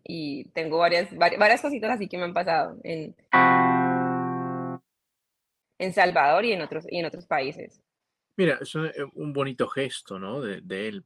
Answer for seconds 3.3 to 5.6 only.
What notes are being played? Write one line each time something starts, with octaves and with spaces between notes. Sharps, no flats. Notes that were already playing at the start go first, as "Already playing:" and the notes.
C3 F3 C4 F#4 B5